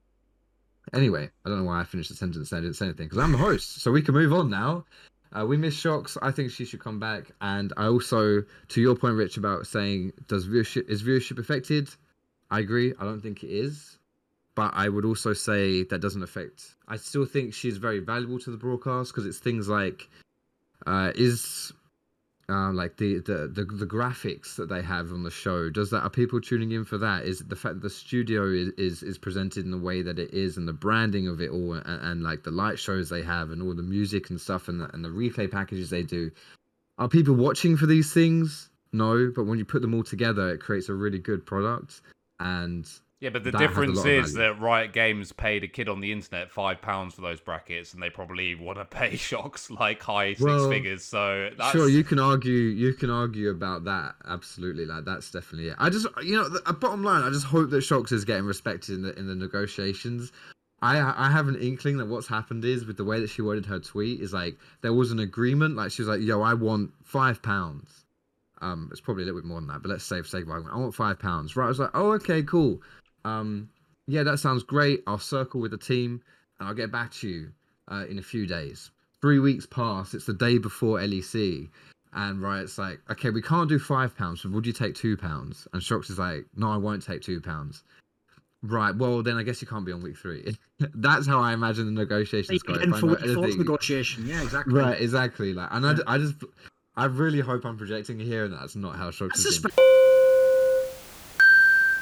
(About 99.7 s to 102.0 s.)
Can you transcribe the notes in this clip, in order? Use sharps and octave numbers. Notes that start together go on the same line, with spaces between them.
C5
G6